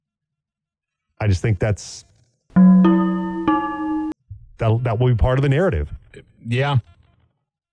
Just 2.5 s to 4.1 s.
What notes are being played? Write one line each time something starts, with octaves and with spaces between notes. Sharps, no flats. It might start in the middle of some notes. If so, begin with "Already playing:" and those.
F#3
E4
D#4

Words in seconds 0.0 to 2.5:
I just think that's